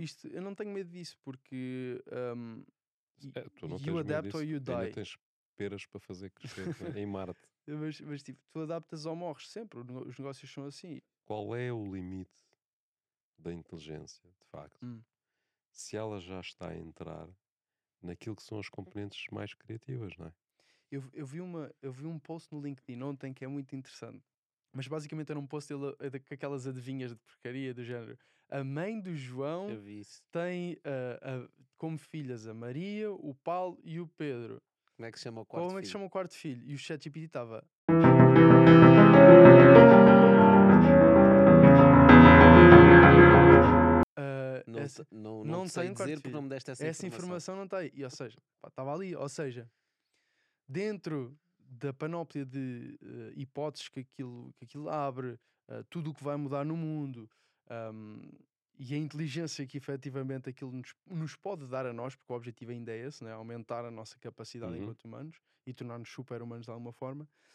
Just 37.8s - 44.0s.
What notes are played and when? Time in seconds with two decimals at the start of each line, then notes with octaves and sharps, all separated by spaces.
37.89 E3
38.04 C3
38.19 C3
38.36 E3
38.50 C3
38.67 E3
38.82 C3
38.97 G#3
39.13 C#4
39.28 F3
39.45 C3
39.60 C#4
39.75 A#3
39.91 G3
40.07 G3
40.22 A#3
40.38 G2
40.53 G3
40.69 E2
40.85 C#4
41.01 E3
41.16 G3
41.31 C#4
41.47 E2
41.63 C#3
41.78 E1
41.93 E1
42.09 E2
42.25 E1
42.41 E2
42.56 F3
42.72 C#2
42.87 F3
43.03 C#2
43.18 F3
43.34 C#2
43.50 E1
43.65 E1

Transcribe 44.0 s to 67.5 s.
ah, Não, essa, não, não, não sei tem um dizer porque filho. não me deste essa, essa informação. informação não está aí. E, ou seja, estava ali. Ou seja, dentro da panóplia de eh, hipóteses que aquilo, que aquilo abre, eh, tudo o que vai mudar no mundo ahm, e a inteligência que efetivamente aquilo nos, nos pode dar a nós, porque o objetivo ainda é esse, né? aumentar a nossa capacidade Uhum. enquanto humanos e tornar-nos super-humanos de alguma forma,